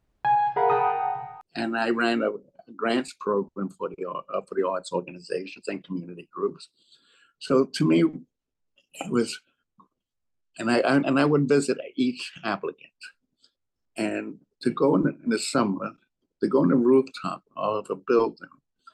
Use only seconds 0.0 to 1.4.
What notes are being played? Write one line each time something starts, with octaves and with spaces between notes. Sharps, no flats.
G#5
G#4 A#4 F5 F#5 A#5 B5
F#5 G5 A5 A#5 D#6